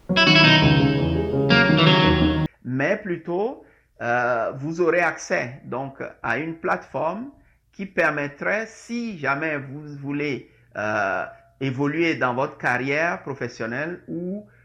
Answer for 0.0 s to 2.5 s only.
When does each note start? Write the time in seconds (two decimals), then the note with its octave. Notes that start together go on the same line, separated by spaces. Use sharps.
0.09 F#3
0.17 E4
0.27 D#3 F#4
0.35 E4
0.44 B2 D#4
0.62 C#2
0.79 C#3
0.98 E2
1.15 G#3
1.33 C#3
1.50 F#3 A#3
1.69 D#3
1.79 E3
1.86 C#3 F#3
2.04 D#2
2.21 D#3